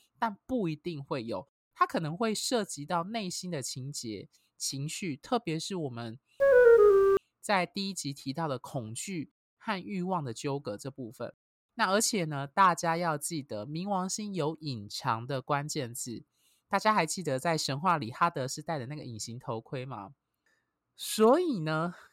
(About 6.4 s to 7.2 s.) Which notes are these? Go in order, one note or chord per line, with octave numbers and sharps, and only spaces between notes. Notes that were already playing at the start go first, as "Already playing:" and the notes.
C#5
B4
A#4
G#4
G4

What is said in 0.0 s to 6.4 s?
但不一定会有。它可能会涉及到内心的情节、情绪，特别是我们